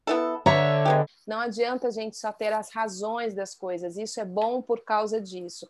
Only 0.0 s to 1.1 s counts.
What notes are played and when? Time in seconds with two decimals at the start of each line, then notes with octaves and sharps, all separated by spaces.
0.07 B3 E4 A4
0.46 D3 C#5 E5 A#5
0.85 G#3 B3 G4